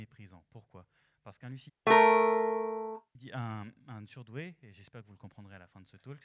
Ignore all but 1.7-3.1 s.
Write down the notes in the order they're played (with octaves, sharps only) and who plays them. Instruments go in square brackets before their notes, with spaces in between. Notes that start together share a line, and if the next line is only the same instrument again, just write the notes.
[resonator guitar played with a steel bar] A3 A#4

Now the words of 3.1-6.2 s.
un, un surdoué, et j'espère que vous le comprendrez à la fin de ce talk,